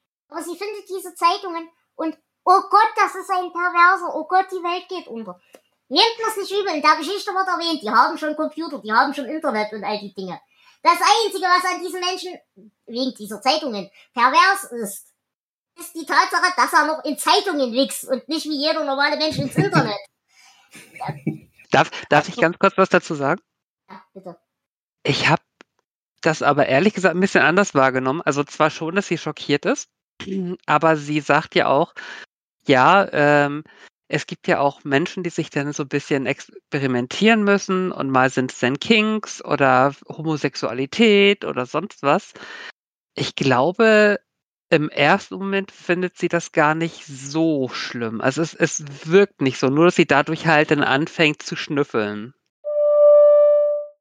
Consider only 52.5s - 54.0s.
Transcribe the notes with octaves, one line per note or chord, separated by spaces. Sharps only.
D5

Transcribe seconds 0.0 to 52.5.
Aber sie findet diese Zeitungen und oh Gott, das ist ein Perverser, oh Gott, die Welt geht unter. Nehmt das nicht übel, in der Geschichte wird erwähnt, die haben schon Computer, die haben schon Internet und all die Dinge. Das Einzige, was an diesen Menschen, wegen dieser Zeitungen, pervers ist, ist die Tatsache, dass er noch in Zeitungen wächst und nicht wie jeder normale Mensch ins Internet. darf, darf ich ganz kurz was dazu sagen? Ja, bitte. Ich habe das aber ehrlich gesagt ein bisschen anders wahrgenommen. Also zwar schon, dass sie schockiert ist, aber sie sagt ja auch, ja, ähm, es gibt ja auch Menschen, die sich dann so ein bisschen experimentieren müssen und mal sind es dann Kinks oder Homosexualität oder sonst was. Ich glaube, im ersten Moment findet sie das gar nicht so schlimm. Also es, es wirkt nicht so, nur dass sie dadurch halt dann anfängt zu schnüffeln.